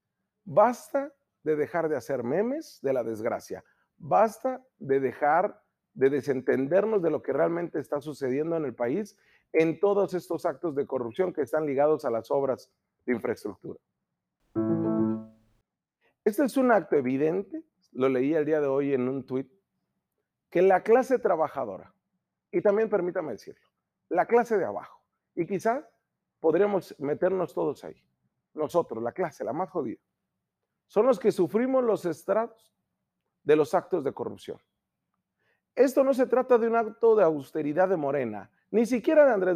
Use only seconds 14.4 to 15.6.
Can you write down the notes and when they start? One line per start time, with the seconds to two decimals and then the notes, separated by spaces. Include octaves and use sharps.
14.55 A2
14.69 E3
14.84 A3
14.98 A2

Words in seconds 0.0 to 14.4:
Basta de dejar de hacer memes de la desgracia. Basta de dejar de desentendernos de lo que realmente está sucediendo en el país en todos estos actos de corrupción que están ligados a las obras de infraestructura.